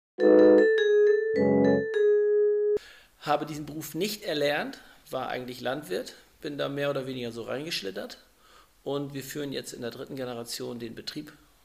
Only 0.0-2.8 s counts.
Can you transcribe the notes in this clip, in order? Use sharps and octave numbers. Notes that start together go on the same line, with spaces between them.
G#3 D#4 F#4 A4 B4
A4
A4
G#4
A4
F#2 C#3 G#3 C#4 B4
A4
G#4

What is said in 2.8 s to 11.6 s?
habe diesen Beruf nicht erlernt, war eigentlich Landwirt, bin da mehr oder weniger so reingeschlittert und wir führen jetzt in der dritten Generation den Betrieb.